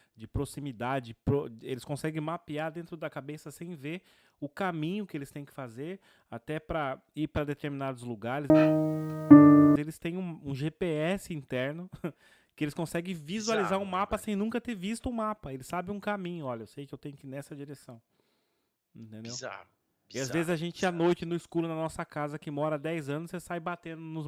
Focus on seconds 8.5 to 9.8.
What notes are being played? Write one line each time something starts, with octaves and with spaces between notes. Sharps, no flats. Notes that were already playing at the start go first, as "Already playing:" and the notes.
Already playing: D#3 D#4
D3 D4